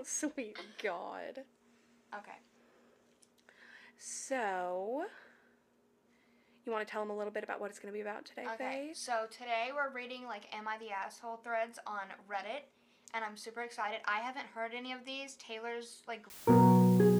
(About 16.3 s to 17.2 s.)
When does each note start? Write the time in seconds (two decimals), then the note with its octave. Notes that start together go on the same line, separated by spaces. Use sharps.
16.47 B2 F#3 B3 A#4
17.00 G#4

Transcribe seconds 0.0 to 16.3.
sweet God. okay. So. You want to tell them a little bit about what it's going to be about today, Okay, Faith? so today we're reading like Am I the Asshole threads on Reddit, and I'm super excited. I haven't heard any of these. Taylor's like